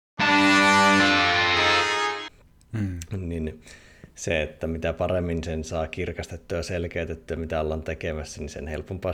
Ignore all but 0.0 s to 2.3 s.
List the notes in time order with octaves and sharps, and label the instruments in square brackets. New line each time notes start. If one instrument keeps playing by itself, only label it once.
[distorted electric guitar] G2 A5 [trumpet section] D4
[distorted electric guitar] F4 A4
[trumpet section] D#4 G#4